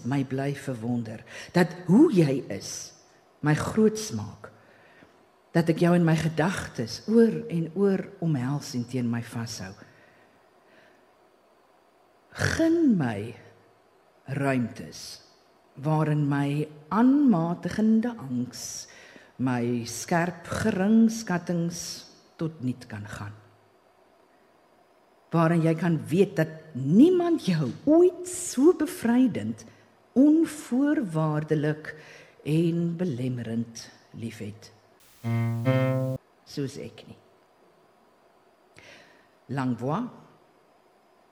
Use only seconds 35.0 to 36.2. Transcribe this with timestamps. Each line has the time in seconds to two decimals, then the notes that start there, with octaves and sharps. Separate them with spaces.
35.24 A#2
35.66 C3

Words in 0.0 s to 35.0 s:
my bly verwonder dat hoe jy is my groot smaak dat ek jou in my gedagtes oor en oor omhels en teen my vashou gun my ruimtes waarin my aanmatigende angs my skerp geringskattings tot niet kan gaan waarin jy kan weet dat niemand jou ooit so bevrydend, onvoorwaardelik en belemmerend liefhet